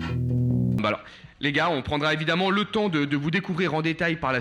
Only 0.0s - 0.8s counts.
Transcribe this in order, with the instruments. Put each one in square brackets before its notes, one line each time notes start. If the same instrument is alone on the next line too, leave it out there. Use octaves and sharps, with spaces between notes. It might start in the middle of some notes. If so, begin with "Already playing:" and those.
Already playing: [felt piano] E2
B2
B2
F#3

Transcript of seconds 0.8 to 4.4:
Bah alors, les gars, on prendra évidemment le temps de, de vous découvrir en détail par la